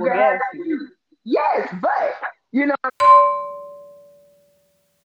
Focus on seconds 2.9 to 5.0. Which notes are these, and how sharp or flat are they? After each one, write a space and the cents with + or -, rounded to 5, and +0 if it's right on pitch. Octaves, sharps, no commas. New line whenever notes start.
D5 -35 C6 +0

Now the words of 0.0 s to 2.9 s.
will gas you. Yes, but you know what